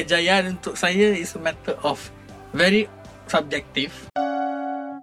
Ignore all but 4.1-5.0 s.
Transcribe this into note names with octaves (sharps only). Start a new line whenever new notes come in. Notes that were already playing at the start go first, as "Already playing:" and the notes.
C#4 D5 F5 F#5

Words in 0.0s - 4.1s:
kejayaan untuk saya is a matter of very subjective.